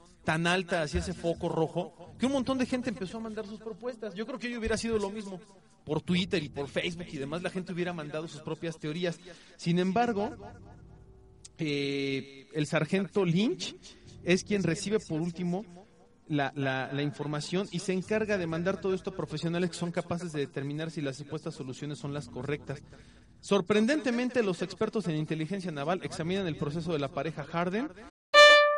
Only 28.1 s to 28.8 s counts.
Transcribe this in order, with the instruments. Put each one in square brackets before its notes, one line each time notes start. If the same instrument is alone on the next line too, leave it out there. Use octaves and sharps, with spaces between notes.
[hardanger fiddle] D5